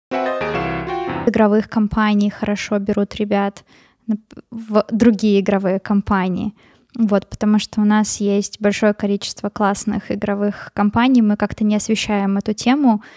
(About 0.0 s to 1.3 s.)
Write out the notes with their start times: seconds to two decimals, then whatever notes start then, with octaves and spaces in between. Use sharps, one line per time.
0.11 C4 F#4 B4 E5 F#5 G#5
0.26 C5 D#5 A6
0.41 D#2 D#4 G#4 D7
0.54 C2 E3 F#4 C#5 F5 E7
0.87 F4 F#4 G5
1.07 E2 G2 C3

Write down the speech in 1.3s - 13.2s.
игровых компаний хорошо берут ребят в другие игровые компании. Вот, потому что у нас есть большое количество классных игровых компаний, мы как-то не освещаем эту тему,